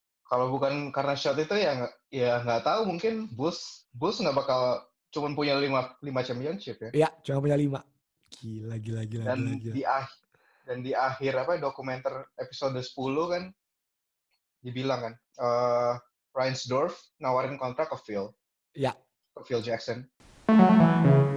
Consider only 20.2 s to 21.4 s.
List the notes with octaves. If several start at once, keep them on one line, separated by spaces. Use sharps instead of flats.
A3
F#3
A3
E3
C#3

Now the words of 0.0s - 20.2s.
Kalau bukan karena shot itu ya ya nggak tahu mungkin Bulls Bulls nggak bakal cuman punya lima lima championship ya. Ya, cuma punya lima. Gila, gila, gila, dan gila, gila. di akhir dan di akhir apa dokumenter episode 10 kan dibilang kan eh Reinsdorf nawarin kontrak ke Phil Ya. ke Phil Jackson